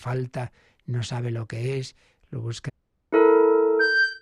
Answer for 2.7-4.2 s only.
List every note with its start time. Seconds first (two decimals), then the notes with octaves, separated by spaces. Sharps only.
3.13 E4 A4 A#4
3.79 G6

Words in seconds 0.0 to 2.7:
falta, no sabe lo que es, lo busca